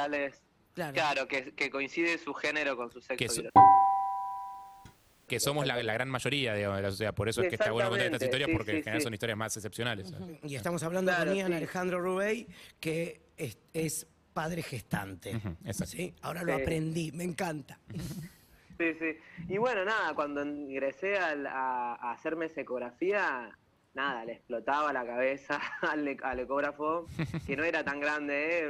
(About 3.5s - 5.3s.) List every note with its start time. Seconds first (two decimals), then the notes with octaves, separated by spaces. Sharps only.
3.56 G5 B5